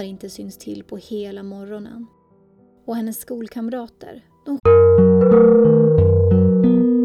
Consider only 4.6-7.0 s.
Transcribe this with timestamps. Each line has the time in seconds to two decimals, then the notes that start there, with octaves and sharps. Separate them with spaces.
4.65 F#2 A#4
4.98 F#3
5.21 B4
5.31 A3 A#4
5.65 D#3
5.98 F#2
6.31 F#3
6.64 B3